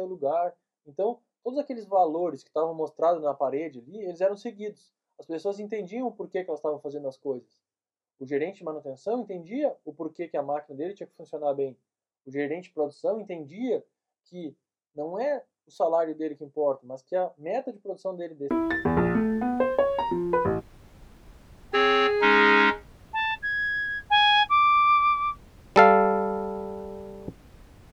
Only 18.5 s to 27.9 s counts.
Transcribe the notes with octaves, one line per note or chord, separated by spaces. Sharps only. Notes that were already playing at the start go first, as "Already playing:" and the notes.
E4
A6
E2
A#1
A3
B3
C5
C#5
A#5
F3
B4
A1
C4 G#4 C#5
G#3 C#4 D#4
A5
G#6
G#5
D6
G3 A4 F5